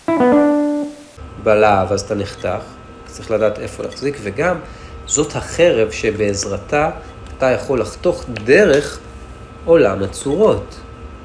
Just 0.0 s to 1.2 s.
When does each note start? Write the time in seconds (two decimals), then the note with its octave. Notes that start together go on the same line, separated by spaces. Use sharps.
0.08 E4
0.20 B3
0.32 D4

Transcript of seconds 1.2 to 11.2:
בלהב אז אתה נחתך, צריך לדעת איפה להחזיק, וגם זאת החרב שבעזרתה אתה יכול לחתוך דרך עולם הצורות.